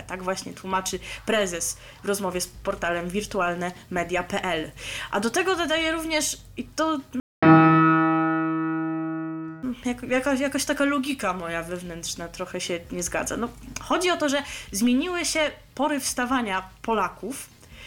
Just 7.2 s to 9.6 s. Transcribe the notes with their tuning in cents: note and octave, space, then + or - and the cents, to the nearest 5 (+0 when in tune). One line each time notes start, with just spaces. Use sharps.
E3 -45